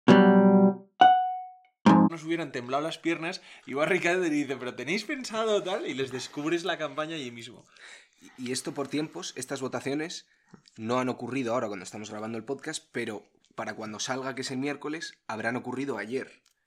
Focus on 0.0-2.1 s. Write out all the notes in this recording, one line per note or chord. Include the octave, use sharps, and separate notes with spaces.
B2 F#3 G3
F#5
F2 G#2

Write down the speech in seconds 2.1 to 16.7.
nos hubieran temblado las piernas. Y va Ricardo y dice, pero ¿tenéis pensado tal? Y les descubres la campaña allí mismo. Y esto por tiempos, estas votaciones no han ocurrido ahora cuando estamos grabando el podcast, pero para cuando salga, que es el miércoles, habrán ocurrido ayer.